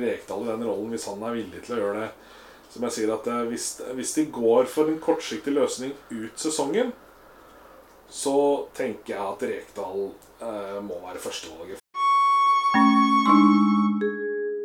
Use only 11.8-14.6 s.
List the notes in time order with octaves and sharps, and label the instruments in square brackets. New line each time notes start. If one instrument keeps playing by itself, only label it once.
[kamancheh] C#6
[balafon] A3 C#4
[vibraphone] G#3 E6 [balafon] D4 D#4 C6
[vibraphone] G#4